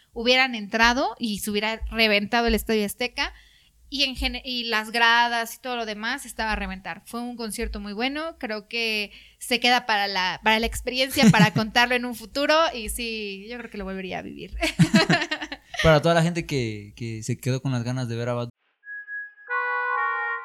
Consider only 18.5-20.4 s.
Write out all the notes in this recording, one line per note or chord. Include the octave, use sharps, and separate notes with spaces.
G#6
B4 G#5 C6 C#6
A#4